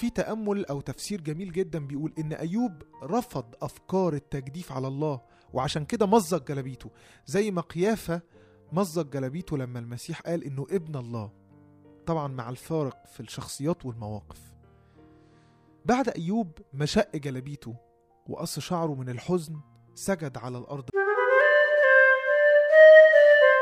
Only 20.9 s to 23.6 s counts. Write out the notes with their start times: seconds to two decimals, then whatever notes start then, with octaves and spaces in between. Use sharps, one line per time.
20.94 G4
21.06 G#4
21.16 B4
21.28 C5
21.40 D5
21.76 D5
21.83 C5
22.26 D5
22.70 D#5
23.13 D5
23.41 C5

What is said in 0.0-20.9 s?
في تأمل أو تفسير جميل جدا بيقول إن أيوب رفض أفكار التجديف على الله وعشان كده مزق جلبيته زي ما قيافة مزق جلبيته لما المسيح قال إنه ابن الله. طبعا مع الفارق في الشخصيات والمواقف. بعد أيوب ما شق جلبيته وقص شعره من الحزن سجد على الأرض